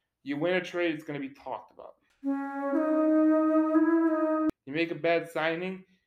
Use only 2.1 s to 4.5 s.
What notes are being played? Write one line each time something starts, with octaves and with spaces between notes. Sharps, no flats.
C#4
E4
D#4
E4
D#4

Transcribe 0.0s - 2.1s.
You win a trade, it's gonna be talked about.